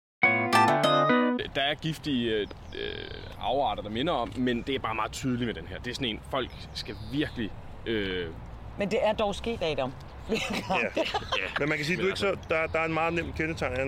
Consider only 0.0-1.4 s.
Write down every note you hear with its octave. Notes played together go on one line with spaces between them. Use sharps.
A2 B3 F4 C#5 F#5
A2 G4 A5
D3 A3 E5 G5 G#5
C4 D4 F4 D#5
B3 D#4 B4 D5